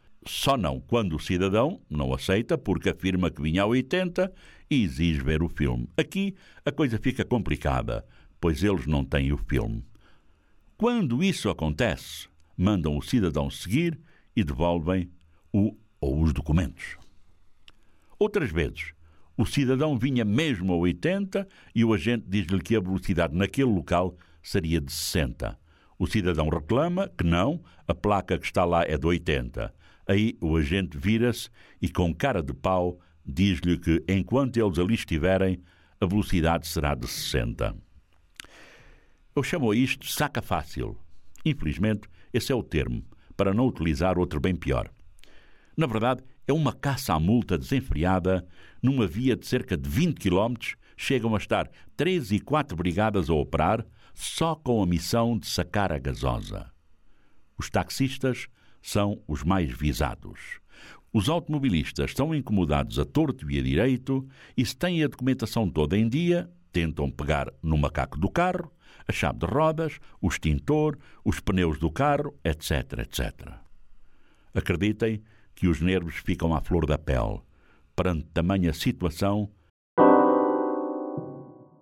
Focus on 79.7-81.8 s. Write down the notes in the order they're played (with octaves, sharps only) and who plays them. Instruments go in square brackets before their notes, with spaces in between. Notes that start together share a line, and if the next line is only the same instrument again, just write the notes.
[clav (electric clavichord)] C4 D4 D#4 F#4 G4 B4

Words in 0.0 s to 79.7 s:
Só não quando o cidadão não aceita porque afirma que vinha a 80 e exige ver o filme. Aqui a coisa fica complicada, pois eles não têm o filme. Quando isso acontece, mandam o cidadão seguir e devolvem o ou os documentos. Outras vezes, o cidadão vinha mesmo a 80 e o agente diz-lhe que a velocidade naquele local seria de 60 O cidadão reclama que não, a placa que está lá é de 80. Aí o agente vira-se e, com cara de pau, diz-lhe que, enquanto eles ali estiverem, a velocidade será de 60. Eu chamo isto saca fácil. Infelizmente, esse é o termo, para não utilizar outro bem pior. Na verdade, é uma caça à multa desenfreada numa via de cerca de 20 km. Chegam a estar três e quatro brigadas a operar só com a missão de sacar a gasosa. Os taxistas são os mais visados. Os automobilistas estão incomodados a torto e a direito e, se têm a documentação toda em dia, tentam pegar no macaco do carro, a chave de rodas, o extintor, os pneus do carro, etc, etc. Acreditem que os nervos ficam à flor da pele perante tamanha situação